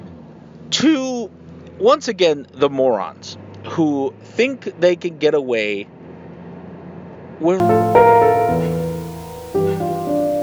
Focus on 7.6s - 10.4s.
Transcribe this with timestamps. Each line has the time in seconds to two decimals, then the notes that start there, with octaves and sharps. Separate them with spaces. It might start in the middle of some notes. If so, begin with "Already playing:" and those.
Already playing: A2 F3 F4
7.69 A4
7.95 A#4
8.22 A4
8.48 E2 E3
9.54 G2 E3 G4
9.80 F4
10.07 D4